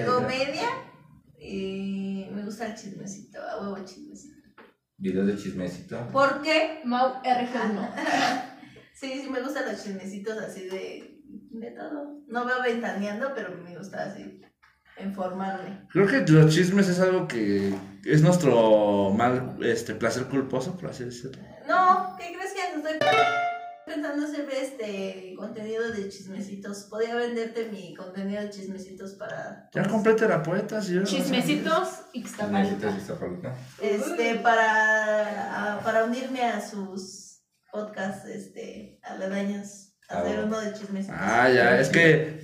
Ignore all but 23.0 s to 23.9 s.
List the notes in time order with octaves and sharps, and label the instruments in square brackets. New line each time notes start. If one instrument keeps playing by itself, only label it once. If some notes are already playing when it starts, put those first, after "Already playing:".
[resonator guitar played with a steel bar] D5
F#5
A4
F5